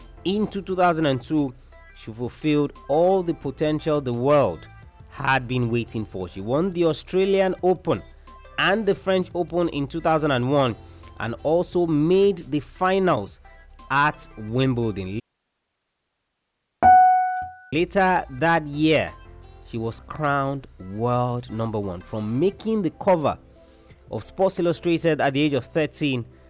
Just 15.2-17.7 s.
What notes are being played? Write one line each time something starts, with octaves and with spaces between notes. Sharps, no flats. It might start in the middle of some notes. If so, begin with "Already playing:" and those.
F#5